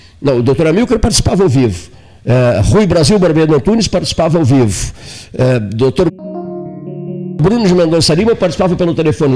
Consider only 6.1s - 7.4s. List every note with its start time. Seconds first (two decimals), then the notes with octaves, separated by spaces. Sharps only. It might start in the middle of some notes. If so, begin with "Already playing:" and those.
Already playing: F#3
6.19 D#4
6.24 F#3
6.34 F4
6.45 D3
6.65 D3
6.87 F#3
7.07 F#3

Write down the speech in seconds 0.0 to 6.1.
não, o doutor Amilcar participava ao vivo. Uh, Rui Brasil Barbeiro Antunes participava ao vivo. Uh, Dr.